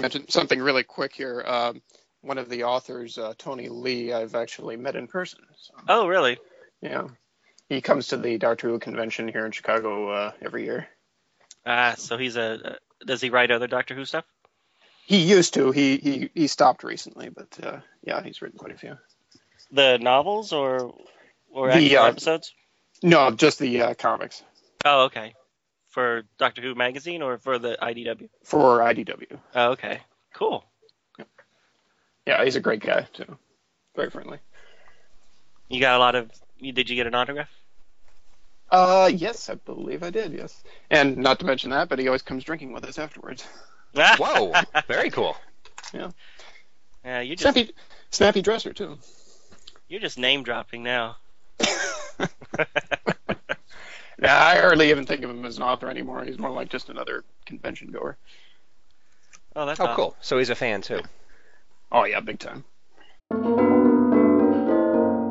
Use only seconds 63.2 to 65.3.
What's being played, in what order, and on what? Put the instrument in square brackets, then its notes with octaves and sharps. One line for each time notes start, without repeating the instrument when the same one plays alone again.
[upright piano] A3 [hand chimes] B3
[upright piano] A#3
[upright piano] B3 [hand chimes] D4 F#4 B4
[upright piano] B3
[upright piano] A#3 [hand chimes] B3
[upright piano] A3 [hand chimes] D4 F#4 B4
[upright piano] A#3 [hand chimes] C#4
[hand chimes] E4 A4 C5 D#5
[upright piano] A#3 [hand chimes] C#4